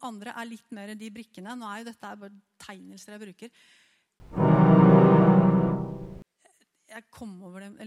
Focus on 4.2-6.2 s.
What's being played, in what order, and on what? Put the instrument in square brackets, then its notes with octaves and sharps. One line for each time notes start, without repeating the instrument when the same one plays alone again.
[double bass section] C3 D#3 E3 F#3 G3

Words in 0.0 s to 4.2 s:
andre er litt mer de brikkene. Nå er jo dette bare tegnelser jeg bruker